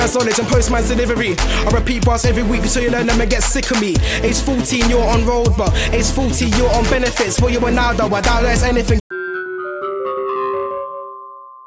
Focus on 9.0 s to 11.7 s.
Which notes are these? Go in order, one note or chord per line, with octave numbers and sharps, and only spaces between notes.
F#4 F6 G6
F#4
E6 F#6
F#4
D#6 F6
D5
G4 D6 E6
C5
C#6 D#6
G4
C6 D6
G4
C#5
C#5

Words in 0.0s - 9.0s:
man's knowledge and postman's delivery. I repeat bars every week until you learn them and get sick of me. Age 14, you're on road, but age 40, you're on benefits. What you are now, though, I doubt there's anything.